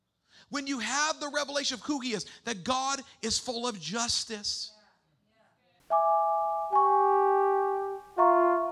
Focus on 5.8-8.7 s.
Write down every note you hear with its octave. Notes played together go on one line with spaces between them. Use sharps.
E5 G#5 D6
G4 G#5 C#6
F4 E5 A#5 C#6